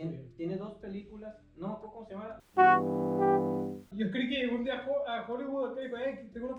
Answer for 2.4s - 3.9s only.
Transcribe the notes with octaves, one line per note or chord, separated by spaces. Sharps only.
G2 E3 B3 F#4
G4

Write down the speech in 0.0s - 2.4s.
Tiene, dos películas. No, ¿cómo se llama?